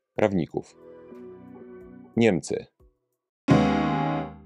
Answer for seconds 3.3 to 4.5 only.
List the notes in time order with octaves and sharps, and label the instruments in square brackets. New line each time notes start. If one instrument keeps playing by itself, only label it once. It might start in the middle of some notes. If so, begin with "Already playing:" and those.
[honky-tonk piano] D#2 G#3 B3 C#4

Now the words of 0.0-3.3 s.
prawników. Niemcy.